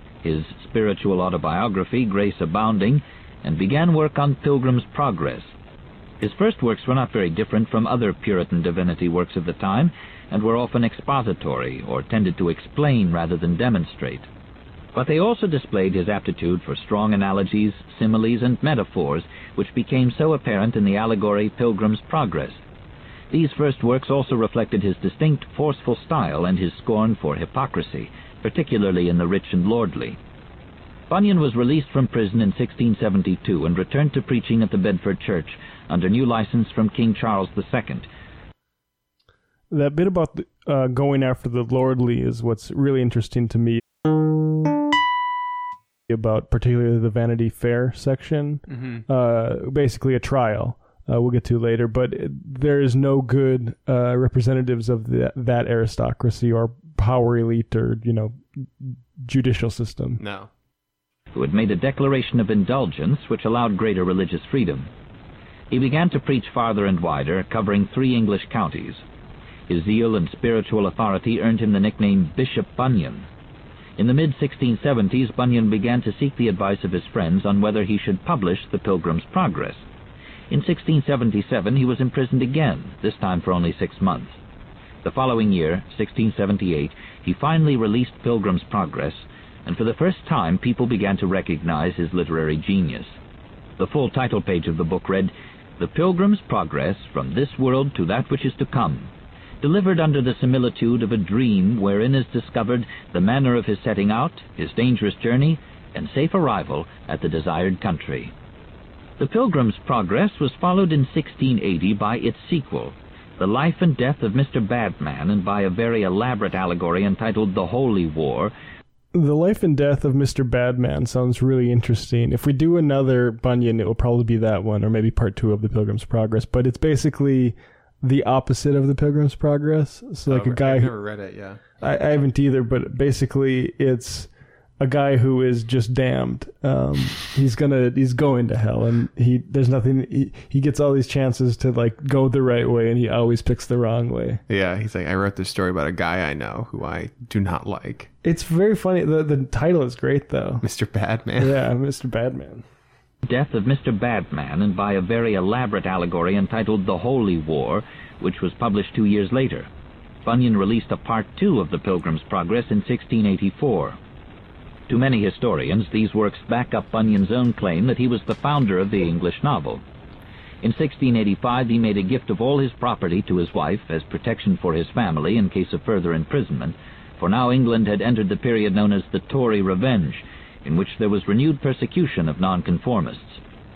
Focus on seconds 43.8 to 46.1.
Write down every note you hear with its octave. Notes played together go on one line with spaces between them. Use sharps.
D#3
D4
B5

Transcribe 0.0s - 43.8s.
his spiritual autobiography, Grace Abounding, and began work on Pilgrim's Progress. His first works were not very different from other Puritan divinity works of the time, and were often expository, or tended to explain rather than demonstrate. But they also displayed his aptitude for strong analogies, similes, and metaphors, which became so apparent in the allegory Pilgrim's Progress. These first works also reflected his distinct, forceful style and his scorn for hypocrisy, particularly in the rich and lordly. Bunyan was released from prison in 1672 and returned to preaching at the Bedford Church under new license from King Charles II. That bit about the, uh, going after the lordly is what's really interesting to me